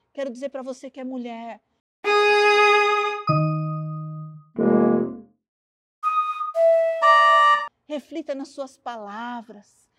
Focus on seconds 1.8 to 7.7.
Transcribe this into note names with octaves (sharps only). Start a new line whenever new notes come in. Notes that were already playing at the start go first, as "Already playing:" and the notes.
G#4 D#6
D#3 D#6
F1 G#3 A#3
D#6
E5
D5 A#5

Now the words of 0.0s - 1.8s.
Quero dizer para você que é mulher,